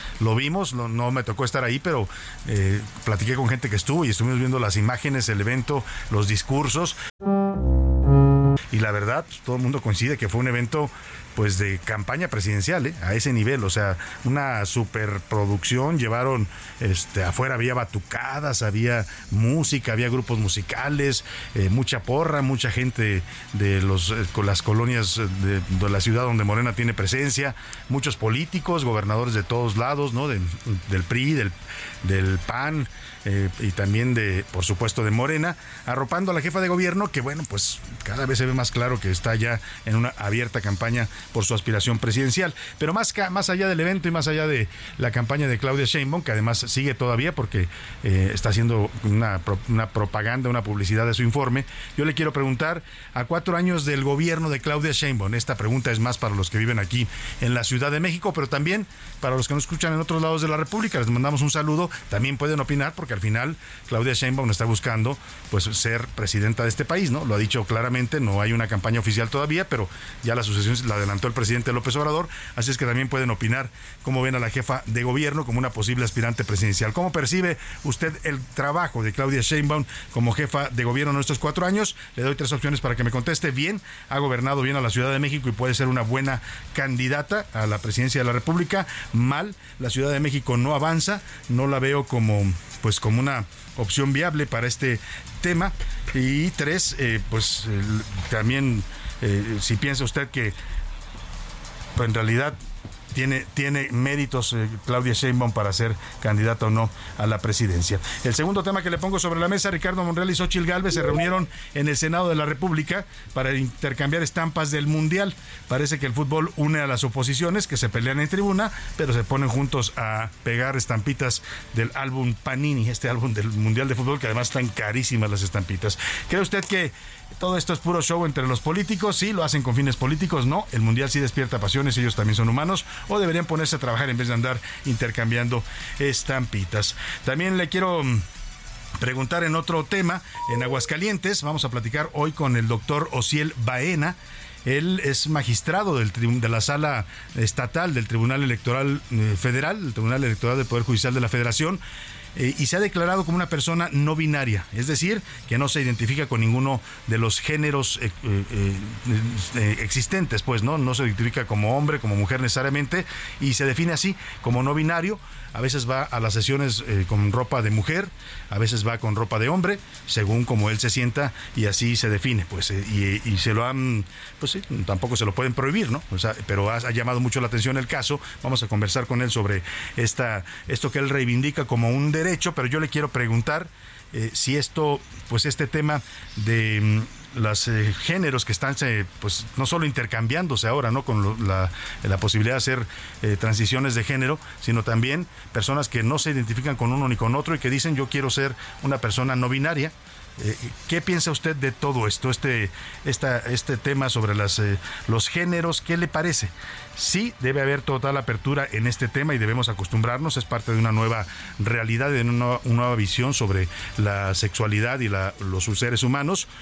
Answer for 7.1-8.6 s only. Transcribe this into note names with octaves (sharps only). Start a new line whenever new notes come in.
G3
C2
C#3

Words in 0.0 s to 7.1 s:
Lo vimos, no, me tocó estar ahí, pero eh, platiqué con gente que estuvo y estuvimos viendo las imágenes, el evento, los discursos